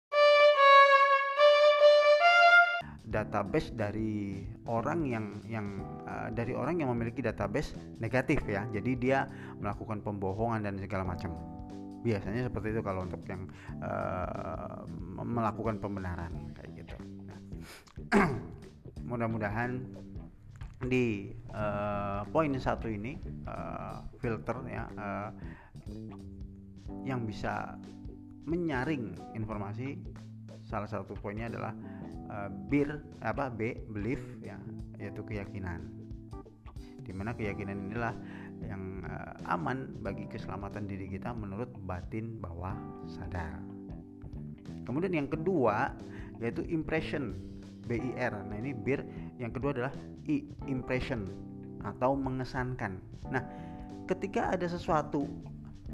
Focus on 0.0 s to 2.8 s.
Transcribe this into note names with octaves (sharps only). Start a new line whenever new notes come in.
D5
C#5
D5
D5
F5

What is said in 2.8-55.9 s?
database dari orang yang yang uh, dari orang yang memiliki database negatif ya. Jadi dia melakukan pembohongan dan segala macam. Biasanya seperti itu kalau untuk yang uh, melakukan pembenaran kayak gitu mudah-mudahan di uh, poin satu ini uh, filter ya uh, yang bisa menyaring informasi salah satu poinnya adalah uh, bir apa b belief ya yaitu keyakinan. Di mana keyakinan inilah yang uh, aman bagi keselamatan diri kita menurut batin bawah sadar. Kemudian yang kedua yaitu impression BIR. Nah, ini bir yang kedua adalah I, impression atau mengesankan. Nah, ketika ada sesuatu